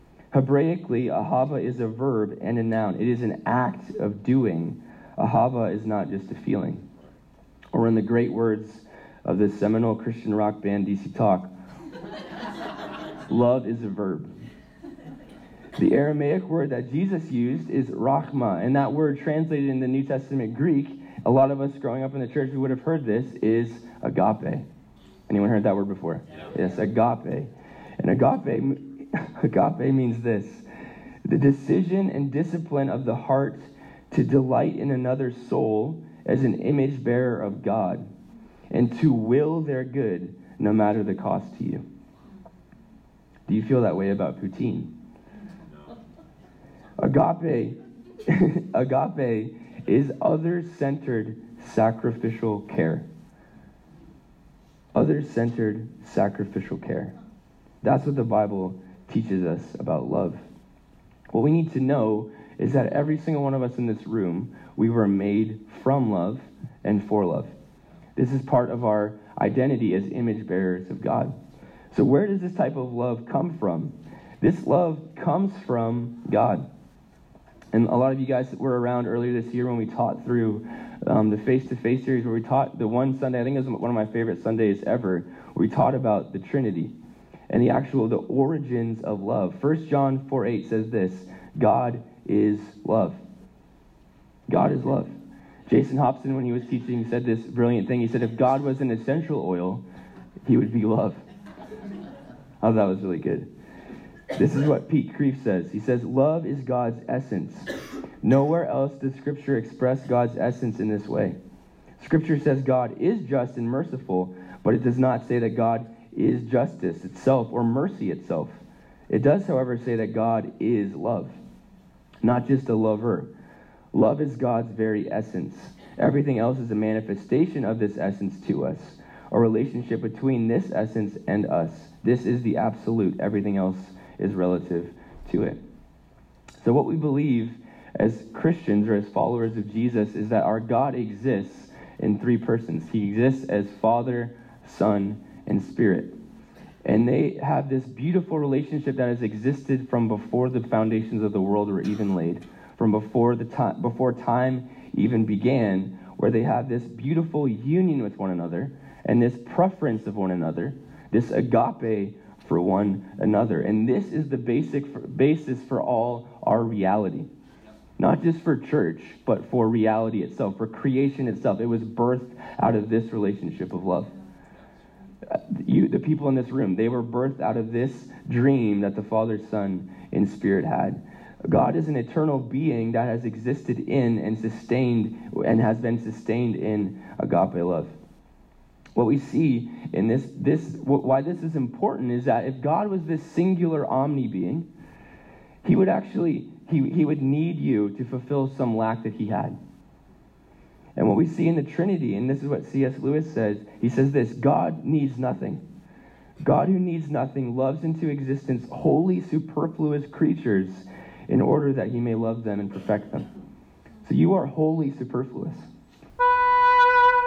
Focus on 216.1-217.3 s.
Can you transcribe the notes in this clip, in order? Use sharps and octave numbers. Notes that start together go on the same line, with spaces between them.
B4